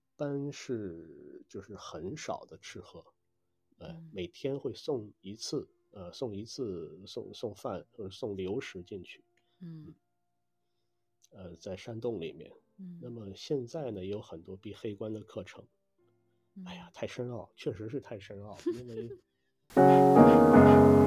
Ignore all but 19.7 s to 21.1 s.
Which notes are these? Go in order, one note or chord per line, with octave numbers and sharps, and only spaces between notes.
C#3 F#3 C#4 F#4
E2 D#3 A#3 C#4 G#4
F#2 C#3 G#3 B3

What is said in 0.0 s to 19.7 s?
般是就是很少的吃喝，呃嗯，每天会送一次，呃，送一次送送饭或者送流食进去，嗯呃，在山洞里面。嗯，那么现在呢，也有很多闭黑关的课程。哎呀，太深奥，确实是太深奥，因为